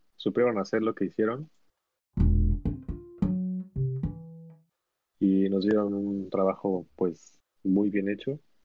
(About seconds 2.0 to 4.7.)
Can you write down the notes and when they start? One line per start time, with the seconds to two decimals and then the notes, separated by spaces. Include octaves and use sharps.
2.17 E1 A#2
2.65 C4
2.88 F4
3.22 F#3
3.76 C3
4.03 E3